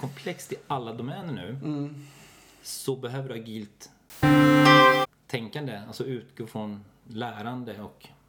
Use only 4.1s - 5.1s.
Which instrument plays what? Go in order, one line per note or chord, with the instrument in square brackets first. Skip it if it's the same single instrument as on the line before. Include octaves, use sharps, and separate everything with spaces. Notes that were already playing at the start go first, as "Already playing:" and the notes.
[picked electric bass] D3 [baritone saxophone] C4
[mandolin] G4 [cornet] C5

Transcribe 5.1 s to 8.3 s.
tänkande, alltså utgå från lärande och